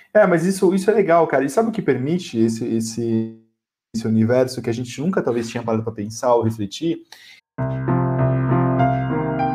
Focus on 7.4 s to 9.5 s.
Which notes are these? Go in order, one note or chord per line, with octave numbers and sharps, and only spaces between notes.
C2
C3 F3
C2
C3 F3
C2 F5
C3 D#3 A#3
G5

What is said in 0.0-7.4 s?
É, mas isso, isso é legal, cara. E sabe o que permite esse, esse, esse universo que a gente nunca talvez tinha parado para pensar ou refletir?